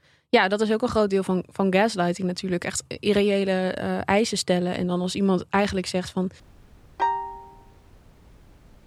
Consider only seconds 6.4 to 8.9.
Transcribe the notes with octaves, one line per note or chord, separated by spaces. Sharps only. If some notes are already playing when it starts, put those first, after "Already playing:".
G4 A#5